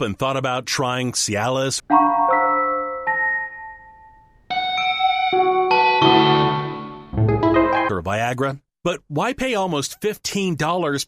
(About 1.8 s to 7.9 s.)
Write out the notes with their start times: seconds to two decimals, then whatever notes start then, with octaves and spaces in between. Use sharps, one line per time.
1.90 D4 F5 F#5 A#5 B5 C#6
2.28 C5 E6 B6
3.07 A5 A#6
4.51 F#5
4.78 E6 D7
5.33 F#4
5.71 B4 A5
6.02 D3 A3 E4 F#4 C#6 D#6
7.13 C2 A2
7.29 G#4
7.43 E4
7.54 C5 D#5
7.73 G5 G#5 C6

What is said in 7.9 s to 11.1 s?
or Viagra? But why pay almost $15